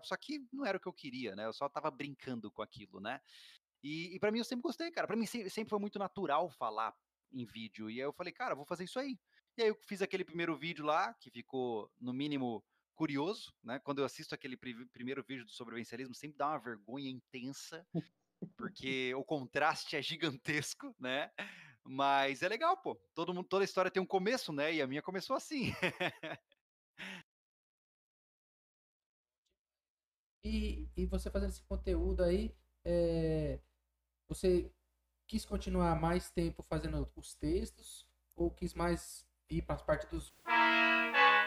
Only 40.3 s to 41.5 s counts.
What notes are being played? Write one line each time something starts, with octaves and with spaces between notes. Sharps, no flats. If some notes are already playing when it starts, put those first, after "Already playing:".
A#3 E4
G#3 C#4 B4 C#5 A5